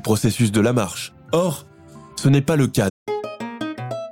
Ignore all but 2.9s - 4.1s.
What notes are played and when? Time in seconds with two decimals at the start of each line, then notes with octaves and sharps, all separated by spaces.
3.08 G#4
3.24 D#5
3.40 A#3
3.61 D#4
3.78 B2
3.91 E5